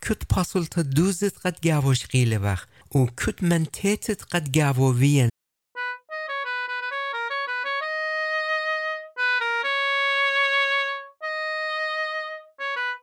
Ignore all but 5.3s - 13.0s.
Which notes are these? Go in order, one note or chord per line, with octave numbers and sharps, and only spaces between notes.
B4
D#5
C#5
B4
B4
B4
C#5
A#4
C#5
B4
C#5
D#5
B4
A#4
C#5
D#5
C#5
B4